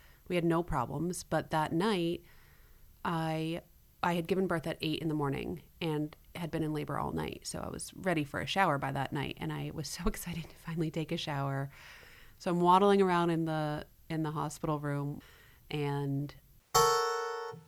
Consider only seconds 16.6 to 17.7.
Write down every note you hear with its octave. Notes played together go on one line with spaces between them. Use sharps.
A4 A#4 C#5 F#5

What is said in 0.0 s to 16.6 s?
We had no problems. But that night, I I had given birth at eight in the morning and had been in labor all night. So I was ready for a shower by that night, and I was so excited to finally take a shower. So I'm waddling around in the in the hospital room, and